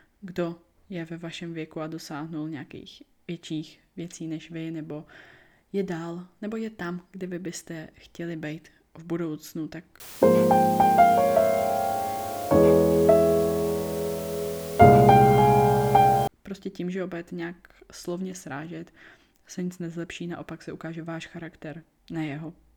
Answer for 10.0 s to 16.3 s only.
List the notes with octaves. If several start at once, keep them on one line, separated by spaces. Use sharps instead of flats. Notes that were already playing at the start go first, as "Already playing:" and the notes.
G#2 F3 A#3 C5
G5
G5
F5
C#5
E5
E2 E3 G#3 C#5
E5
C2 A#2 G#3 F5
G5
G#5
G5